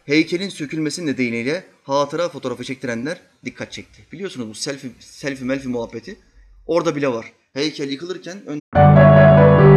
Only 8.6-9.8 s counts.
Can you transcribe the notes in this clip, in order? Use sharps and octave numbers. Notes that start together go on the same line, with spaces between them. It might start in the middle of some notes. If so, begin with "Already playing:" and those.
F#2 D3 G3 D5 F#5
C#5 E5
C#5 E5
B4 D5
D3 G3 G4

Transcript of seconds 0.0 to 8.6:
heykelin sökülmesi nedeniyle hatıra fotoğrafı çektirenler dikkat çekti. Biliyorsunuz bu selfie, selfie melfi muhabbeti orada bile var. Heykel yıkılırken ön